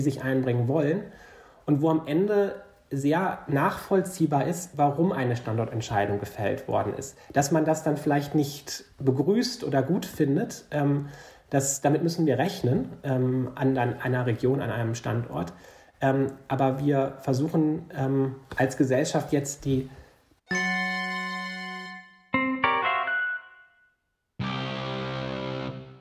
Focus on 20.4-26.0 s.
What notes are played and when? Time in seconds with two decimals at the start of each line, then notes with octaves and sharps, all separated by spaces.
20.51 F#3 F#5 C6 A6 C#7
22.34 C4
22.64 G4 A#4 C#5 D5
22.82 F#4 C5 E5 F5
23.07 F#6
24.40 C2 G4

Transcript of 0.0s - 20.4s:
sich einbringen wollen und wo am Ende sehr nachvollziehbar ist, warum eine Standortentscheidung gefällt worden ist. Dass man das dann vielleicht nicht begrüßt oder gut findet, ähm, das, damit müssen wir rechnen ähm, an, an, einer Region, an einem Standort. Ähm, aber wir versuchen ähm, als Gesellschaft jetzt die,